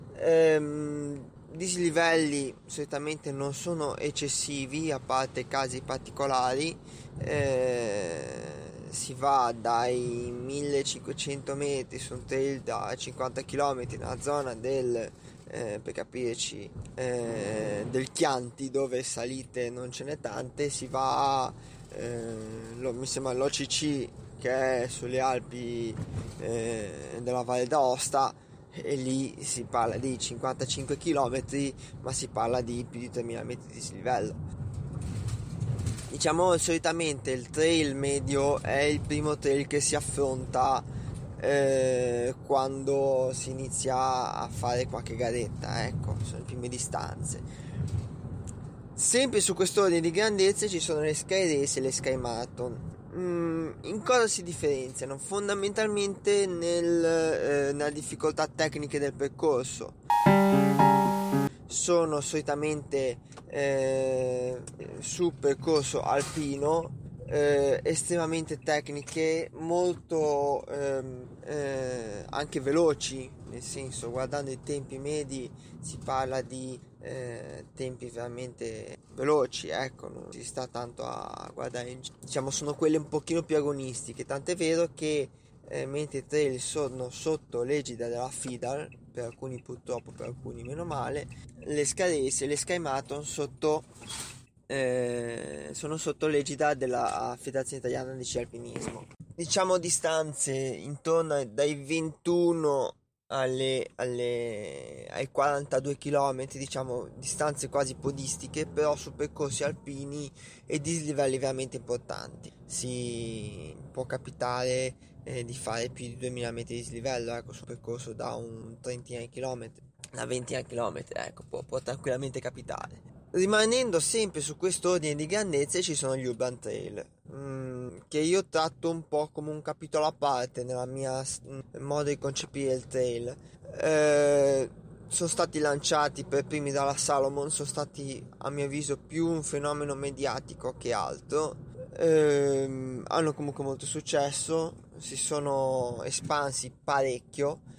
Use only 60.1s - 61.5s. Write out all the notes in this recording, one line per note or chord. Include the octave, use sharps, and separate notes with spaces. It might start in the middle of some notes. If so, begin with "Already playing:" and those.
Already playing: G#5 A#5
G3
C#3
G3 G#5 A#5
G3
C#3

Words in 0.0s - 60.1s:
ehm, dislivelli solitamente non sono eccessivi a parte casi particolari eh, si va dai 1500 metri su un trail da 50 km nella zona del eh, per capirci, eh, del Chianti dove salite non ce n'è tante, si va, eh, lo, mi sembra l'OCC che è sulle Alpi eh, della Valle d'Aosta e lì si parla di 55 km ma si parla di più di 3000 metri di dislivello diciamo solitamente il trail medio è il primo trail che si affronta eh, quando si inizia a fare qualche garetta, ecco, sono le prime distanze. Sempre su quest'ordine di grandezze ci sono le Sky Race e le Sky Marathon. Mm, in cosa si differenziano? Fondamentalmente nel, eh, nella difficoltà tecniche del percorso.